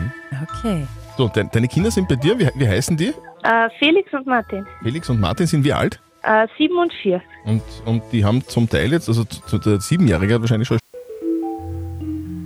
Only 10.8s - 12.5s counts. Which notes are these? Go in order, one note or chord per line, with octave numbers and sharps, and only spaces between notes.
B4
A4
E4
G5
F2
C3
D#4
F3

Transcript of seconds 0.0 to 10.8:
Okay. So, de deine Kinder sind bei dir, wie, wie heißen die? Äh, Felix und Martin, Felix und Martin sind wie alt? Äh, sieben und vier. Und, und die haben zum Teil jetzt, also zu, der Siebenjährige hat wahrscheinlich schon eine